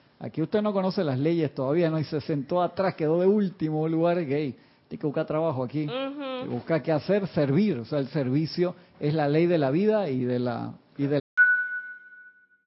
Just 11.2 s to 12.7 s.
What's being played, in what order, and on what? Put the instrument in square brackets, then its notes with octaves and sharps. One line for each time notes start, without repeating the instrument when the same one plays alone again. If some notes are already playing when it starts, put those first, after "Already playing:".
[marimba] F#6